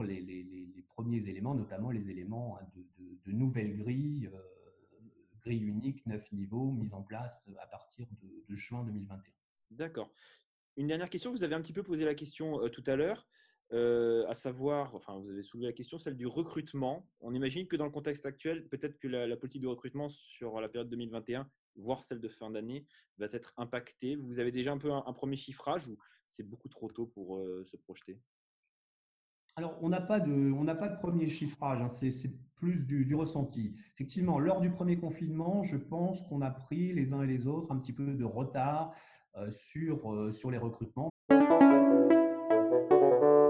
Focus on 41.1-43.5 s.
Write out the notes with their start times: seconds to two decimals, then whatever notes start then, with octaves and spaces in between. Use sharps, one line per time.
41.30 D3 C#4
41.40 D4
41.50 E3 E4
41.61 C#4
41.70 C#3 E4
41.90 B2
42.10 E4
42.50 A2 E4
42.71 B2
42.91 D3 F#4
43.01 C#3
43.10 B2
43.20 D3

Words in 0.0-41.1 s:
les, premiers éléments, notamment les éléments de, nouvelles grilles, euh, grilles uniques, neuf niveaux, mise en place à partir de, juin 2021. D'accord. Une dernière question, vous avez un petit peu posé la question tout à l'heure. à savoir, enfin, vous avez soulevé la question, celle du recrutement. On imagine que dans le contexte actuel, peut-être que la, politique de recrutement sur la période 2021 voire celle de fin d'année, va être impactée Vous avez déjà un peu un, premier chiffrage ou c'est beaucoup trop tôt pour euh, se projeter? Alors, on n'a pas, de, pas de premier chiffrage, hein, c'est plus du, ressenti. Effectivement, lors du premier confinement, je pense qu'on a pris les uns et les autres un petit peu de retard euh, sur, euh, sur les recrutements